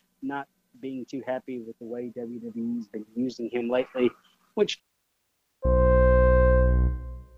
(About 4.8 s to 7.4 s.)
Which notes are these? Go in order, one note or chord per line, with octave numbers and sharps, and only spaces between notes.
B1 C5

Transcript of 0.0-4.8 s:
not being too happy with the way WWE's been using him lately. Which